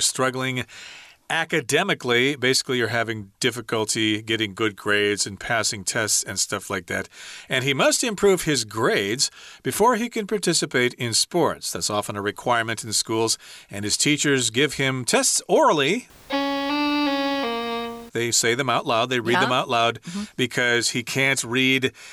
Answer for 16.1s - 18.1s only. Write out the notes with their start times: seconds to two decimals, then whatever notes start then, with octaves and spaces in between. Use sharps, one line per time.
16.30 C#4
16.69 D4
17.06 C#4
17.43 A#3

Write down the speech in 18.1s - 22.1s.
They say them out loud, they read Yeah. them out loud mm-hmm. because he can't read.